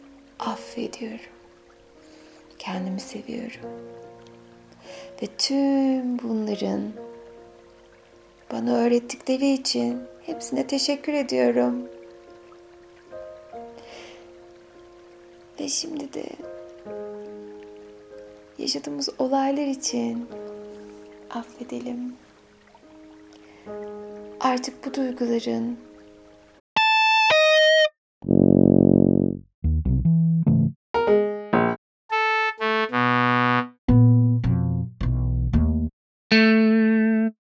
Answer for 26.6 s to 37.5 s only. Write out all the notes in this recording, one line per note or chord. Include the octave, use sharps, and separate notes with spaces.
A5
D#5
F#1
D#2
B1 C3
E3
G#2 C#3 E3 A3
A#4
G#3
A#1
A4
A3
B2
A#2 B3
F2 B2
B1 E3
D#2 A3
A3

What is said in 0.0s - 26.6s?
affediyorum. Kendimi seviyorum. Ve tüm bunların bana öğrettikleri için hepsine teşekkür ediyorum. Ve şimdi de yaşadığımız olaylar için affedelim. Artık bu duyguların